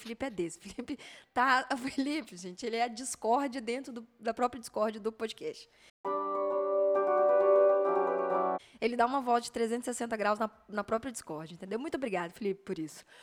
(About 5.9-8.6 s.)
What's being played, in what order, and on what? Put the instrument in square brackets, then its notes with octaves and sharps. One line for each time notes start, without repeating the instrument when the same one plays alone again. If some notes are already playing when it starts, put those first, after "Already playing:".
[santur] G3 D4 B5
C#5
G3 D4
G3 D4 G4
F#4
G4
B4
G3 D4 C#5
B4
G4
F#3 C#4 E4 G4
G4
B4
C#5
F#3 C#4 E4 D5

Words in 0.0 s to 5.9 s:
Felipe é desse. O Felipe tá. O Felipe, gente, ele é a Discord dentro do- da própria Discord do podcast.